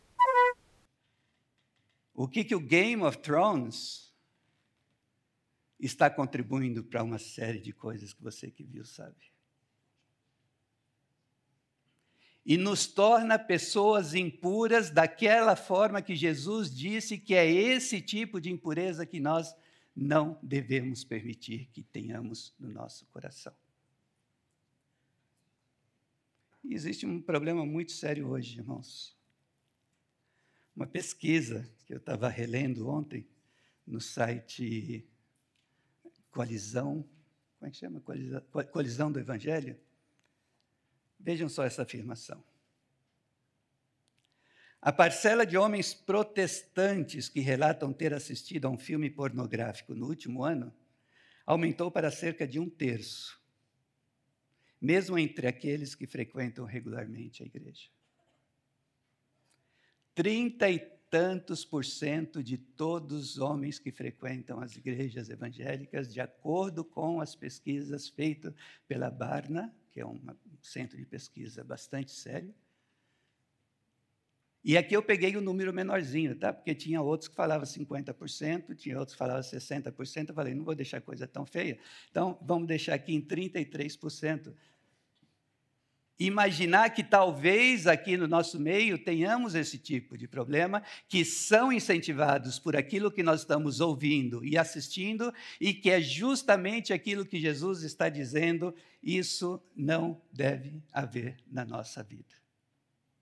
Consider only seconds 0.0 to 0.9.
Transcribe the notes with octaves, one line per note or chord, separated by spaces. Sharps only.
B5
C5
B4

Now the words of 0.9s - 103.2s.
O que, que o Game of Thrones está contribuindo para uma série de coisas que você que viu sabe? E nos torna pessoas impuras daquela forma que Jesus disse que é esse tipo de impureza que nós não devemos permitir que tenhamos no nosso coração. E existe um problema muito sério hoje, irmãos. Uma pesquisa que eu estava relendo ontem no site Colisão, como é que chama? Colisão, do Evangelho Vejam só essa afirmação. A parcela de homens protestantes que relatam ter assistido a um filme pornográfico no último ano aumentou para cerca de um terço, mesmo entre aqueles que frequentam regularmente a igreja. 30 e tantos por cento de todos os homens que frequentam as igrejas evangélicas, de acordo com as pesquisas feitas pela Barna, que é um centro de pesquisa bastante sério. E aqui eu peguei o um número menorzinho, tá? Porque tinha outros que falavam 50%, tinha outros que falavam 60%. Eu falei, não vou deixar coisa tão feia. Então, vamos deixar aqui em 33% imaginar que talvez aqui no nosso meio tenhamos esse tipo de problema, que são incentivados por aquilo que nós estamos ouvindo e assistindo, e que é justamente aquilo que Jesus está dizendo: isso não deve haver na nossa vida.